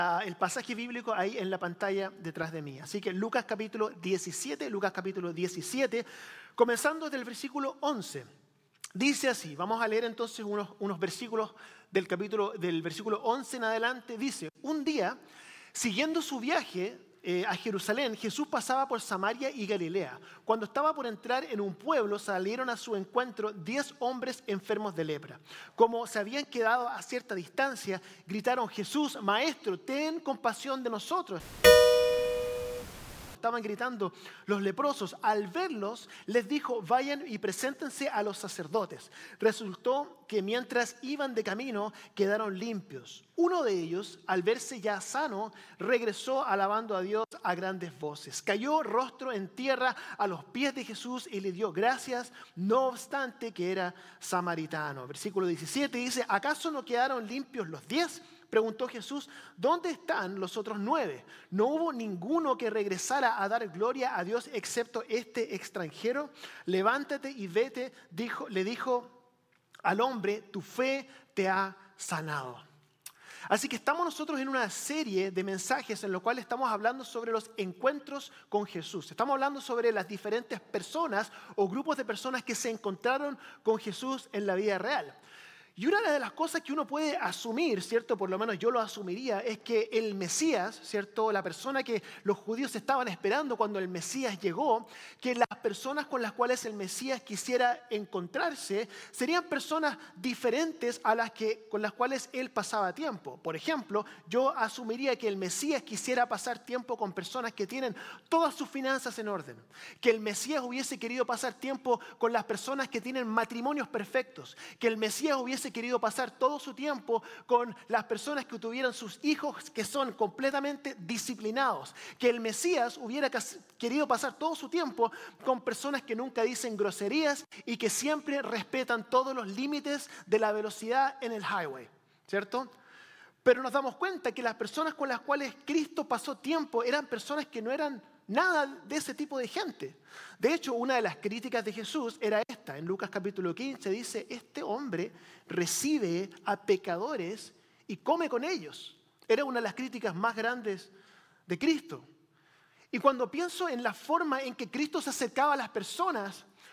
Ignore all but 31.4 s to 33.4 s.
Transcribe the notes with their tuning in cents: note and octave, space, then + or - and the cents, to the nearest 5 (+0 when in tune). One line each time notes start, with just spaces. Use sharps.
B4 -10 D#5 -35